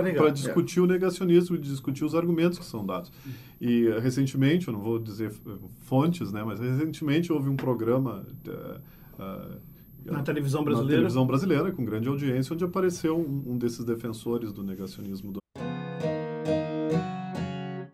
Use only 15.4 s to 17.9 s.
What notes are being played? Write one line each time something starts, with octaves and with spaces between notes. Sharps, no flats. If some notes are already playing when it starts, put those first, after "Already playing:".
C#3 F3 B3
D#3 A#3 D#4
D#3 A#3 D#4
C#3 F#3 C#4 F#4
C#3 F#3 C#4 F#4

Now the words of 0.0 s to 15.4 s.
negar. Para discutir é. o negacionismo e discutir os argumentos que são são dados. E eh, recentemente, eu não vou dizer fontes, né, mas recentemente houve um programa uh, uh, Na televisão brasileira. Na televisão brasileira, com grande audiência, onde apareceu um, um, desses defensores do negacionismo do